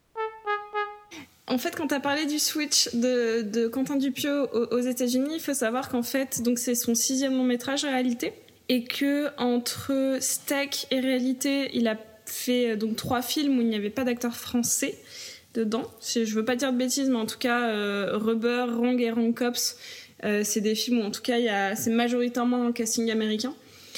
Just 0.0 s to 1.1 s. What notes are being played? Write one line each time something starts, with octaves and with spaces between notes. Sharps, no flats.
A4
G#4
G#4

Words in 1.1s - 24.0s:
En fait, quand tu as parlé du switch de, Quentin Dupieux aux, États-Unis, il faut savoir qu'en fait, donc c'est son sixième long métrage réalité, et que entre Steak et réalité, il a fait donc trois films où il n'y avait pas d'acteur français dedans. Je veux pas dire de bêtises, mais en tout cas, euh, Rubber, Wrong et Wrong Cops, euh, c'est des films où en tout cas, c'est majoritairement un casting américain